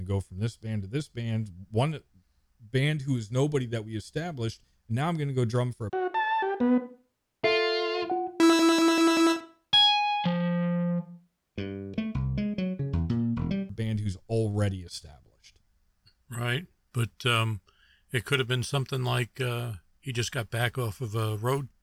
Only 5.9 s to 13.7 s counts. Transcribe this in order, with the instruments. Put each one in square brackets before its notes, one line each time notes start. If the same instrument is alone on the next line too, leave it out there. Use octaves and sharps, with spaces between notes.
[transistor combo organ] F#4
A5
G4
B3
[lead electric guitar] F4 [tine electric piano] A4 E5 C7
[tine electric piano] F4 F#5
[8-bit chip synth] E4 E6
[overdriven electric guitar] G#5
F3
[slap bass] G2
A3
C2
G#3
F#3
C#3
E2
A#2
E1
G3